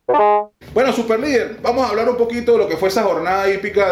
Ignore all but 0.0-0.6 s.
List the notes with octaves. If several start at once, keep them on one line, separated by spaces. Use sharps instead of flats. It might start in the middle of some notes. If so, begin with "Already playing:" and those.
B2
D4
G#3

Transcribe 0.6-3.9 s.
Bueno, super líder, vamos a hablar un poquito de lo que fue esa jornada hípica